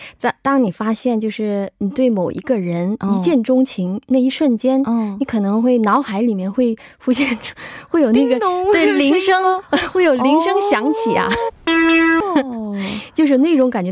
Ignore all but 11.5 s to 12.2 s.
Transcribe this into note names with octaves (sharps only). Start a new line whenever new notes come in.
E4
E4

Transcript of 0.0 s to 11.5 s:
在当你发现就是你对某一个人嗯一见钟情那一瞬间，嗯你，可能会脑海里面会浮现出会有那个对铃声，会有铃声响起啊，